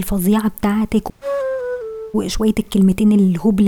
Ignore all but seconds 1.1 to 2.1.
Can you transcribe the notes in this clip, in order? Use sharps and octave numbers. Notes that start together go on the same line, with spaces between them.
C#5
C5
B4
B4
A4